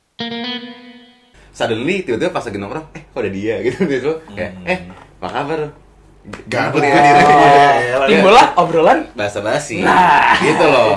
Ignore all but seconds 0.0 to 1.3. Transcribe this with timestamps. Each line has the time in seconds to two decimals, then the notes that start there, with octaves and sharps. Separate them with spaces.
0.20 A#3
0.31 A#3
0.44 B3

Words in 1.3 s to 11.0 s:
suddenly tiba-tiba pas lagi nongkrong, eh kok ada dia gitu gitu. Kayak, eh apa kabar? Gabut ya. di Iya. Timbul lah obrolan Bahasa basi. Nah, gitu loh.